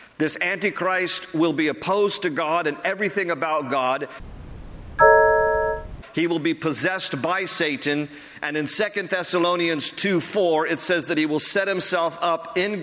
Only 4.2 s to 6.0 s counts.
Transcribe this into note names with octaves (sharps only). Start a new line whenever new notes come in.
A4 C#5 D#5 A#5 E6 G#6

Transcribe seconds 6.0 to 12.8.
He will be possessed by Satan. And in 2 Thessalonians 2 4, it says that he will set himself up in